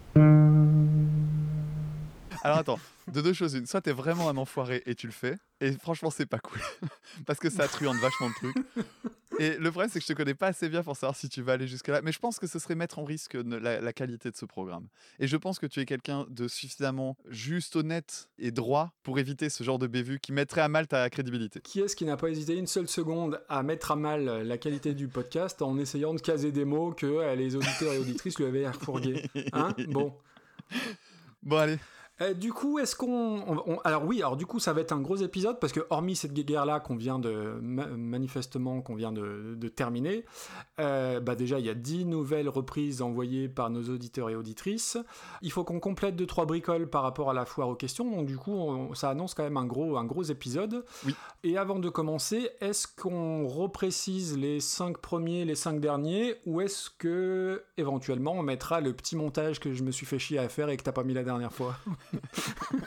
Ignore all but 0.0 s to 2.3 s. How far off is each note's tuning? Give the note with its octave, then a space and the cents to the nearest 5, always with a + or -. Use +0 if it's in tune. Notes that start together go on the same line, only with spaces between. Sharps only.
D#3 -40